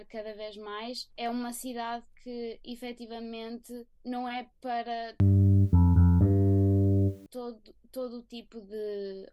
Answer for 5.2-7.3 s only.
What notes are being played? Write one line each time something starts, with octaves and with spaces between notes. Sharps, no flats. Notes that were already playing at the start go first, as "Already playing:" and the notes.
Already playing: G2
F2
F2
G2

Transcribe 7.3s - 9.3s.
todo, todo o tipo de